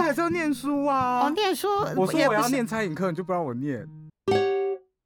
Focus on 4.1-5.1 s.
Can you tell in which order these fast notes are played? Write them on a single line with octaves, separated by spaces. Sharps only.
G4 F#5 C#5